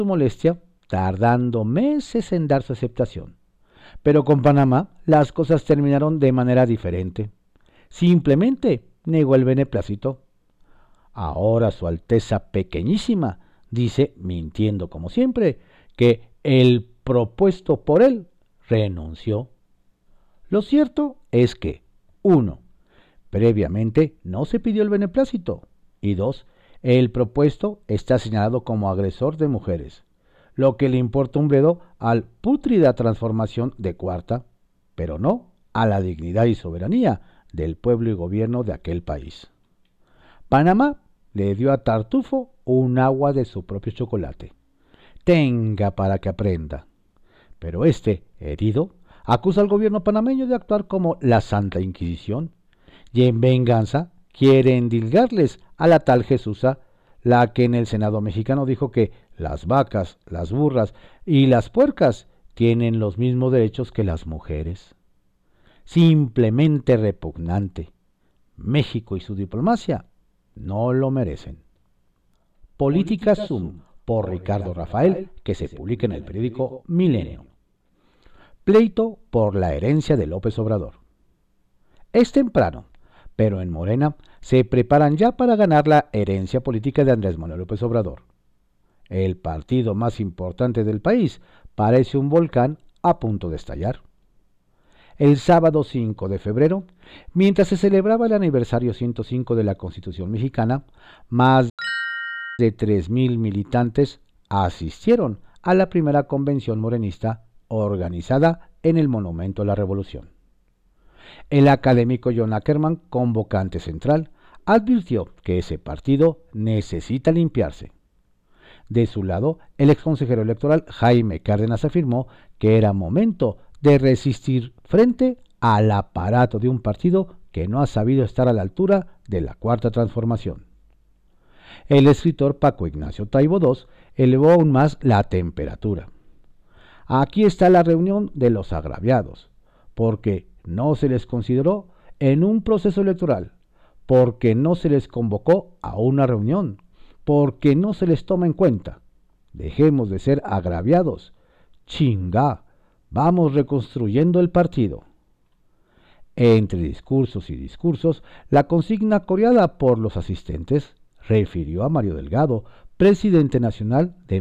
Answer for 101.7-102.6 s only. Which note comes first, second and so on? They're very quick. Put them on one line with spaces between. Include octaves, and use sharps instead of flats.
F6 A#6 F#7 G6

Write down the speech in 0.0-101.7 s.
molestia tardando meses en dar su aceptación. Pero con Panamá las cosas terminaron de manera diferente. Simplemente negó el beneplácito. Ahora Su Alteza Pequeñísima dice, mintiendo como siempre, que el propuesto por él renunció. Lo cierto es que, uno, previamente no se pidió el beneplácito, y dos, el propuesto está señalado como agresor de mujeres, lo que le importa un bledo al pútrida transformación de cuarta, pero no a la dignidad y soberanía del pueblo y gobierno de aquel país. Panamá le dio a Tartufo un agua de su propio chocolate. Tenga para que aprenda. Pero este, herido, acusa al gobierno panameño de actuar como la Santa Inquisición y en venganza quiere endilgarles a la tal Jesusa, la que en el Senado mexicano dijo que las vacas, las burras y las puercas tienen los mismos derechos que las mujeres. simplemente repugnante. México y su diplomacia no lo merecen. Política Zoom por Ricardo Rafael, que se publica en el periódico Milenio. Pleito por la herencia de López Obrador. Es temprano, pero en Morena se preparan ya para ganar la herencia política de Andrés Manuel López Obrador. El partido más importante del país parece un volcán a punto de estallar. El sábado 5 de febrero, mientras se celebraba el aniversario 105 de la Constitución mexicana, más